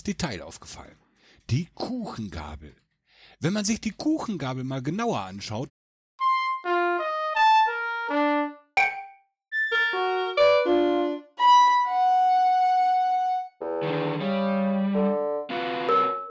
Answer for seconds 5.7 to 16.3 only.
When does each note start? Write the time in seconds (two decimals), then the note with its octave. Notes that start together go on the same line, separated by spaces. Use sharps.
6.20 C6
6.65 F4
6.99 D#5
7.35 A5
7.68 A#4
8.09 D4
8.77 G5 C#7 D7
9.51 A6
9.72 A#4
9.93 F#4
10.37 B4 D5
10.66 D4 F4
11.39 B5
11.88 F#5
13.61 E2
13.83 D3 D#3
14.21 C#3 G3
14.95 D3
15.50 C4 F4 F#4 B4
15.89 C#4 A#4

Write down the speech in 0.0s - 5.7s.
Detail aufgefallen. Die Kuchengabel. Wenn man sich die Kuchengabel mal genauer anschaut,